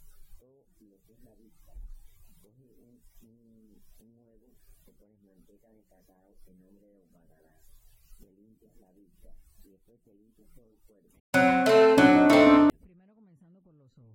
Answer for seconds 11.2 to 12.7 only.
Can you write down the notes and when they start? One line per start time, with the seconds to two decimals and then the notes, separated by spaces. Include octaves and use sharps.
11.34 F#3 C4
11.66 A3 C4
11.97 F#3 D4
12.14 D#4
12.30 A3 D#4
12.33 C4
12.46 D4